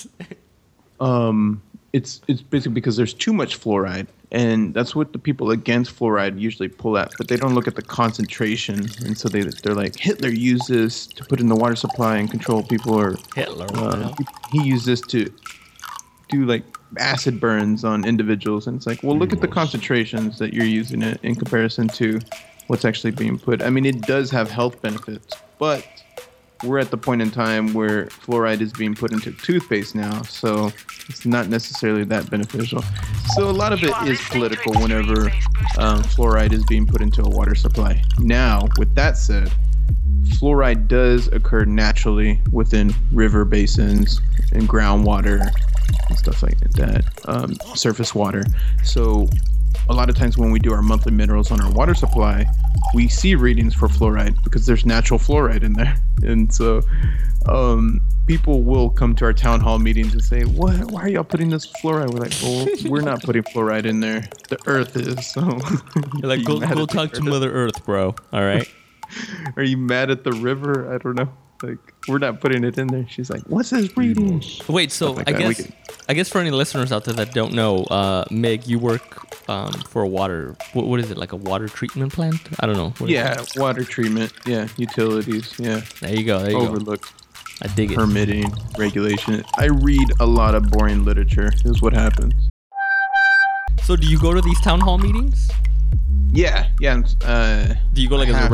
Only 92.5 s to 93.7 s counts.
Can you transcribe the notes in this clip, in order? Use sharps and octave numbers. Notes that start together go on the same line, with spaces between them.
G5
G5